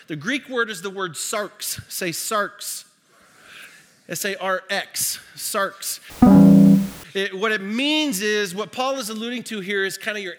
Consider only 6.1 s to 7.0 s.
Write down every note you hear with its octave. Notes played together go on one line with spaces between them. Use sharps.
E3 G3 B3 C#4